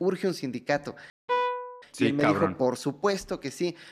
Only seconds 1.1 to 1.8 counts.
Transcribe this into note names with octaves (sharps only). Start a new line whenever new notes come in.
B4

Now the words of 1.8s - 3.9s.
y él me dijo, por supuesto que sí,